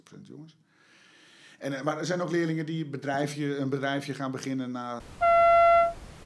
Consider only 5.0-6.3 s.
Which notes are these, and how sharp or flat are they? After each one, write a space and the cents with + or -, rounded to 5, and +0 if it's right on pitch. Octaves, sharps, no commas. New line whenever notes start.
F5 -45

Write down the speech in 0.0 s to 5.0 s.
60% jongens. En, eh, maar er zijn ook leerlingen die een bedrijfje, een bedrijfje gaan beginnen na,